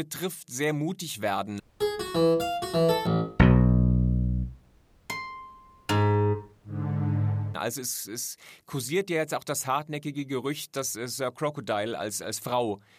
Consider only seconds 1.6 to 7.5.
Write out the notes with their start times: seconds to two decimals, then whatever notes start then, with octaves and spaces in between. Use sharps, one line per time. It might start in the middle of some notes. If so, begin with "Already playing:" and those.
1.81 G#4
2.00 F#4
2.15 E3
2.40 F5
2.62 F#4
2.74 E3
2.89 A4
3.06 A1
3.39 B1 B2
5.10 C6
5.89 G#2
6.64 G#2 D3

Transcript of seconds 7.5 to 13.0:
Also es, es kursiert ja jetzt auch das hartnäckige Gerücht, dass äh, Sir Crocodile als, als Frau